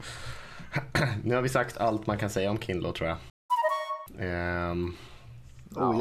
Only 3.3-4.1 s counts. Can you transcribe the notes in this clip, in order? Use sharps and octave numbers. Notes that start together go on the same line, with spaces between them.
B5
A#5
D#5
C#6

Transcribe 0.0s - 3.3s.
Nu har vi sagt allt man kan säga om Kindle tror jag.